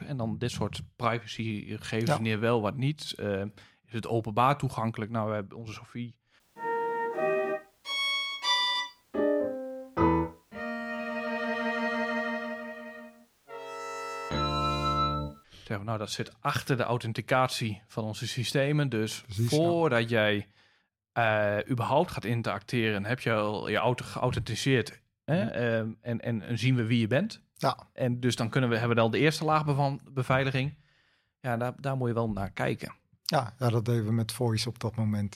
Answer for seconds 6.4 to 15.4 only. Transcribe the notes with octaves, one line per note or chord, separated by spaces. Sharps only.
A#4
G4 D#5
C#6
B5 D6
D4 G#4 D#5
C4
E2 A4 B4 A#5 D#6
A#3 D#5
C#3 A#4 E5
D2 F4 E6